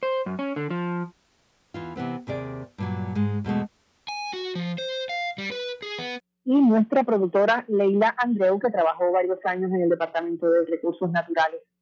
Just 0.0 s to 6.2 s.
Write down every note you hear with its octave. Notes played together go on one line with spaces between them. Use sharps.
C5
F#2
C#4
D3
F3
E2 E3 F4
C3 E3 B3 C4
D#2 C3 G#4 D5
G2 A#2 F#3
G#2 G#3
E2 B2 G#3 A3
G#5
F#4
F3
C5
F5
G3
B4
G#4
B3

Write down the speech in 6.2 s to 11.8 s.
y nuestra productora Leila Andreu, que trabajó varios años en el Departamento de Recursos Naturales.